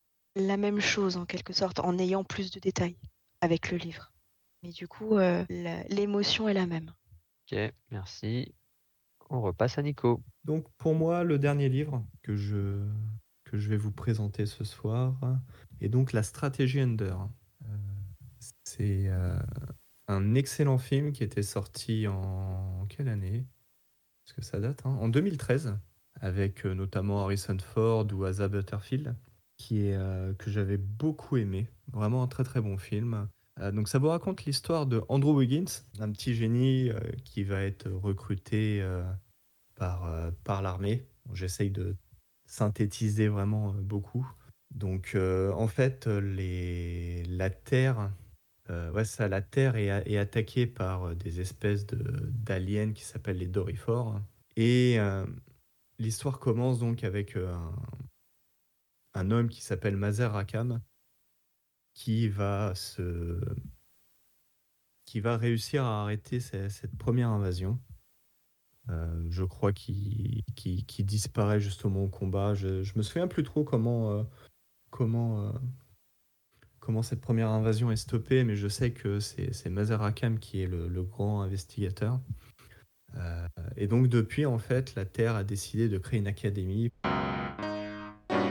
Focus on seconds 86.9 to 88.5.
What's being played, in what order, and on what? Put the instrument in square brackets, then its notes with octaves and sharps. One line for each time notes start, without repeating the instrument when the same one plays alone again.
[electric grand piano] C#2 F#2 B2
G#2 D#4
G2 A#2 G3 C#4 D#4 F#4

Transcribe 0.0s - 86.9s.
la même chose en quelque sorte, en ayant plus de détails avec le livre. Mais du coup, euh, l'émotion est la même. Ok, merci. On repasse à Nico. Donc pour moi, le dernier livre que je vais vous présenter ce soir est donc la stratégie Under. C'est euh, un excellent film qui était sorti en quelle année? Parce que ça date, hein? En 2013, avec euh, notamment Harrison Ford ou Asa Butterfield, qui est, euh, que j'avais beaucoup aimé. Vraiment un très très bon film. Donc ça vous raconte l'histoire de Andrew Wiggins, un petit génie qui va être recruté par, par l'armée. J'essaye de synthétiser vraiment beaucoup. Donc en fait, les, la Terre euh, ouais, ça, la Terre est, attaquée par euh, des espèces d'aliens qui s'appellent les Dorifores. Et euh, l'histoire commence donc avec un, homme qui s'appelle Mazer Rakam qui va se qui va réussir à arrêter cette, première invasion. je crois qu'il disparaît justement au combat. Je, je me souviens plus trop comment comment comment cette première invasion est stoppée, mais je sais que c'est Mazar Akam qui est le, grand investigateur. Euh, et donc depuis, en fait, la Terre a décidé de créer une académie